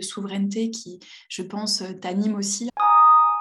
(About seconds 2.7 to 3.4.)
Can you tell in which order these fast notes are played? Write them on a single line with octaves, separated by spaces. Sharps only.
G#5 D#6 A#5